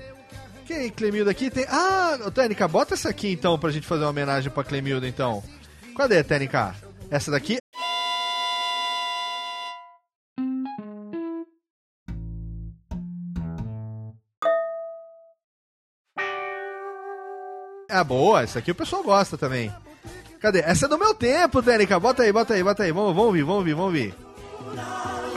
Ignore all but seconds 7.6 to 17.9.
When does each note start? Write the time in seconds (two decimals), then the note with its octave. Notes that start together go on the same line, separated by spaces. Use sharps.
7.76 F5 B5
10.38 C4
10.65 G#5
10.78 G#3
11.13 E4
12.08 A1
12.91 F3
13.36 E2
13.58 A2
14.42 E5 D#6
16.18 F#4 G4 D5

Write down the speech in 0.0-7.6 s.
Quem Clemilda aqui tem. Ah, Técnica, bota essa aqui então pra gente fazer uma homenagem pra Clemilda então. Cadê, Técnica? Essa daqui?